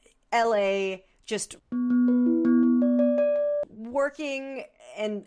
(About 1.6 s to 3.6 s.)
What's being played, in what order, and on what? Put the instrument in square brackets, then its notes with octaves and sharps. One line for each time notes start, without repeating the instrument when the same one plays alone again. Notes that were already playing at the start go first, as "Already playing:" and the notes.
[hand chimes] B3
B3
B4
E4
B3
B3
D5
D5
D5
D5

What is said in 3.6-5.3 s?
working and